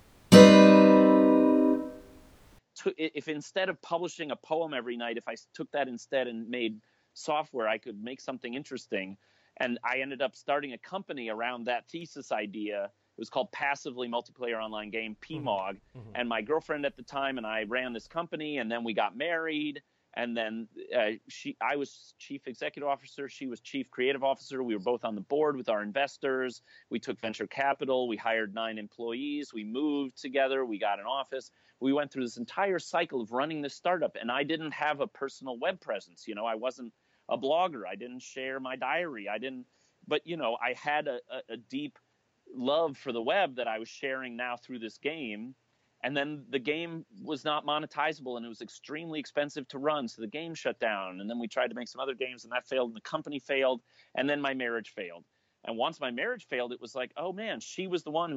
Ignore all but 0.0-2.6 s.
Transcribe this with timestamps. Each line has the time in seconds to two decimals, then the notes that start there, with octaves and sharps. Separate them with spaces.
0.32 G3 C4 D#4 B4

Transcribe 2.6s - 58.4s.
took if instead of publishing a poem every night, if I took that instead and made software, I could make something interesting. and I ended up starting a company around that thesis idea. It was called Passively Multiplayer Online Game, PMOG. Mm-hmm. And my girlfriend at the time and I ran this company, and then we got married. And then uh, she, I was chief executive officer. She was chief creative officer. We were both on the board with our investors. We took venture capital. We hired nine employees. We moved together. We got an office. We went through this entire cycle of running this startup. And I didn't have a personal web presence. You know, I wasn't a blogger. I didn't share my diary. I didn't, but you know, I had a, a, a deep love for the web that I was sharing now through this game. And then the game was not monetizable and it was extremely expensive to run. So the game shut down. And then we tried to make some other games and that failed and the company failed. And then my marriage failed. And once my marriage failed, it was like, oh man, she was the one who